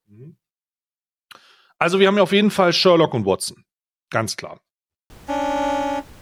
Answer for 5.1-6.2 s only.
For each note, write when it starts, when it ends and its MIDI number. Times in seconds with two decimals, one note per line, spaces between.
5.28 5.99 61
5.28 5.99 62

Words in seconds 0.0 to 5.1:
Mhm. Also wir haben ja auf jeden Fall Sherlock und Watson. Ganz klar.